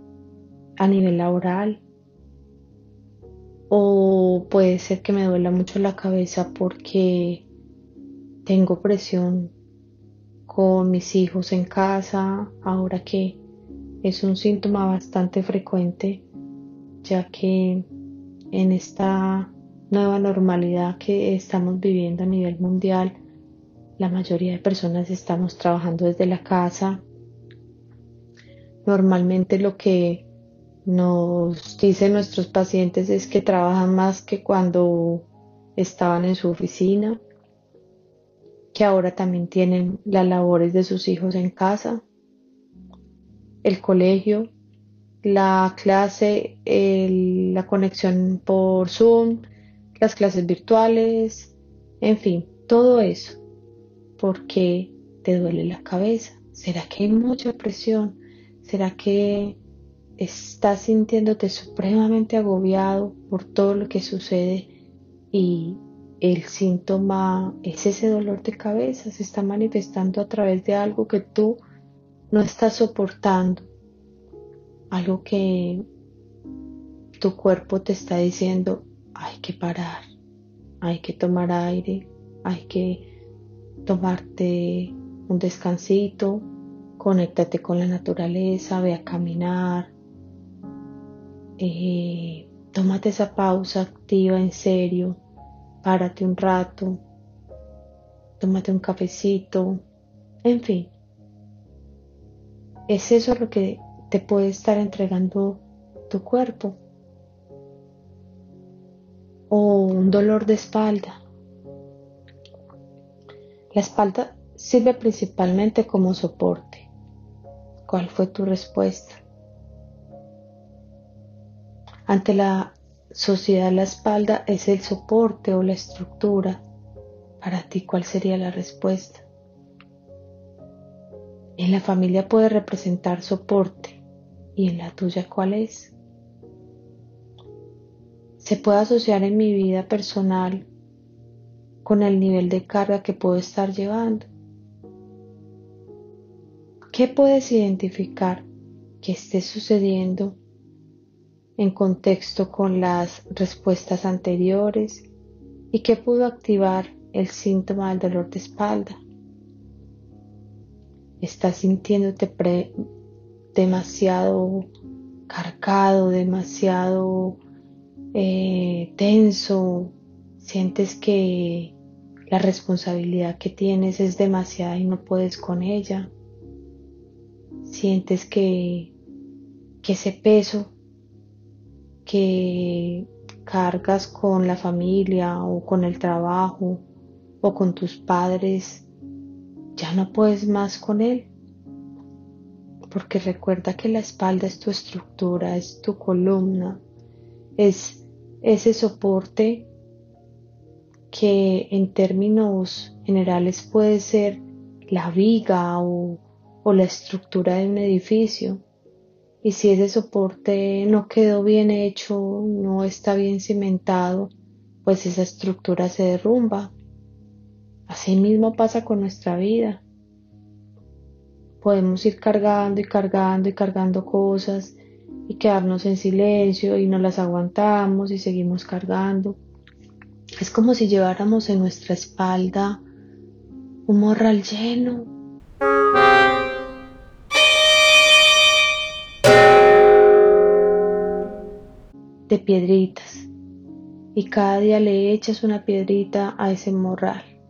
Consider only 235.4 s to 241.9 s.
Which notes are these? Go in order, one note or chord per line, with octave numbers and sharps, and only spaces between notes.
C#4 G#4
C#3 C4 G4
D#5 D6
F#3 G#3 C4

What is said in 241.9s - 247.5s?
de piedritas y cada día le echas una piedrita a ese morral